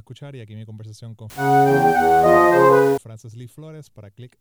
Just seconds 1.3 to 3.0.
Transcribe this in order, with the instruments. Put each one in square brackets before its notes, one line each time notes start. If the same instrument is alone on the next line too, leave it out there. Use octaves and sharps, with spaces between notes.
[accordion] C#3 F#5
E2 G5
G5
E2 F#5
F3 D#5
C#3 C5
B4